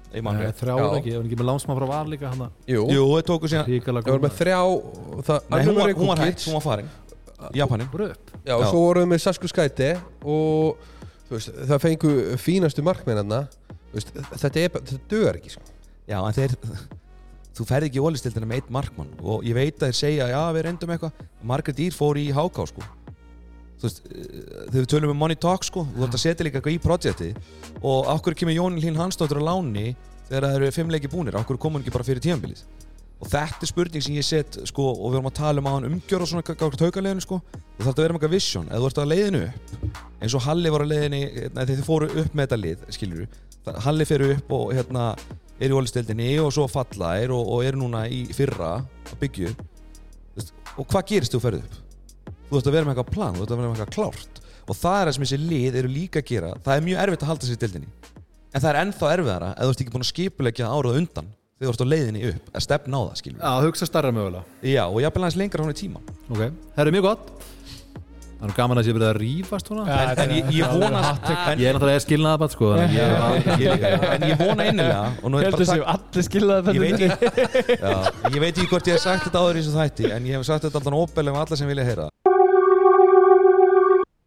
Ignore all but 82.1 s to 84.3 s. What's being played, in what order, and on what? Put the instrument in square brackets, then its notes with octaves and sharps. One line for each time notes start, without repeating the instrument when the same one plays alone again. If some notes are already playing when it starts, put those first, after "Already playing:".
[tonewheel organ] F#4 G4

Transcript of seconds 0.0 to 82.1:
þrjá Já. er ekki, ef hann ekki með lánsmann frá var líka hann Jú, þeir tóku síðan það voru með þrjá það, Nei, hún var, hún var hægt, hún var farin. Japanin. Já, og Já. svo vorum við með Sasku Skæti og veist, það fengu fínastu markmennarna þetta, er, þetta dögar ekki sko. Já, en þeir Þú ferð ekki í ólistildina með einn markmann Og ég veit að þeir segja, já, við reyndum eitthvað. Margrét Dýr fór í háká, sko veist, eh, þegar við tölum um Money Talk, sko Þú þarft að setja líka eitthvað í projekti Og okkur kemur Jón Hlín Hansdóttir á láni Þegar það eru fimm leiki búnir? Okkur komur ekki bara fyrir tíðanbilið Og þetta er spurning sem ég set, sko Og við erum að tala um að hann umgjör og svona Gátt haukaleginu, sko. Þú þarft að vera með eitthvað vision. Eða þú ert að leiðinu upp Eins og Halli var að leiðinu Þegar þið fóru upp með þetta lið, skilur Halli fer upp og hérna er í ólistildinni og svo falla er og, og er Þú ert að vera með eitthvað plan, þú ert að vera með eitthvað klárt. Og það er það sem þessi lið eru líka að gera. Það er mjög erfitt að halda sér í dildinni en það er ennþá erfiðara ef þú ert ekki búin að skipulegja árað undan þegar þú ert á leiðinni upp að stefna á það skilur Já, hugsa starra mögulega. Já, og ég aðeins lengra hún í tíma Ok, það er mjög gott Það er nú gaman að sé verið að rífast svona. Ja, en, ég, ég vona en, Ég er náttúrulega skilnaða bara sko ég, ég- ég, ég, en ég vona innilega og nú er heldur bara sem allir skiljaði ég veit, ekki, já, ég veit ekki hvort ég hef sagt þetta áður í þessu þætti en ég hef sagt þetta alltaf óbelum alla sem vilja heyra.